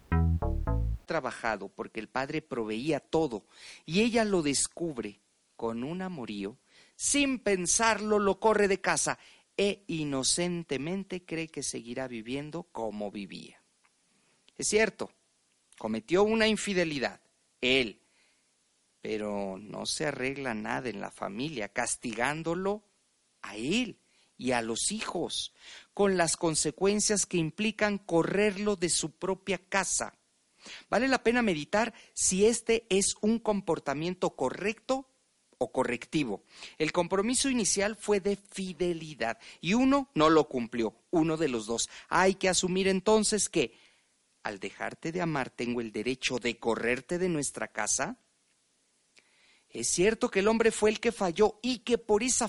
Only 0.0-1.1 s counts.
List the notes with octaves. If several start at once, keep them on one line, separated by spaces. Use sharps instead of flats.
E2
D1
A1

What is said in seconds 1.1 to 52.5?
trabajado porque el padre proveía todo y ella lo descubre con un amorío, sin pensarlo lo corre de casa e inocentemente cree que seguirá viviendo como vivía. Es cierto, cometió una infidelidad, él, pero no se arregla nada en la familia castigándolo a él y a los hijos, con las consecuencias que implican correrlo de su propia casa. Vale la pena meditar si este es un comportamiento correcto o correctivo. El compromiso inicial fue de fidelidad y uno no lo cumplió, uno de los dos. Hay que asumir entonces que al dejarte de amar tengo el derecho de correrte de nuestra casa. Es cierto que el hombre fue el que falló y que por esa